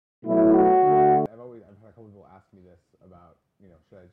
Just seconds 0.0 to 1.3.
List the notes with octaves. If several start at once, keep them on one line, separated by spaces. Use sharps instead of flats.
B2 F#3 A3 E4
F#4
D3 A3